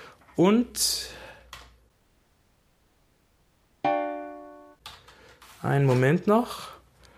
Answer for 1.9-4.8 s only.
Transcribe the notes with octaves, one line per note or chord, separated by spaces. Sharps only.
D4 F#4 D5 F5 G5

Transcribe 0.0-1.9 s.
Und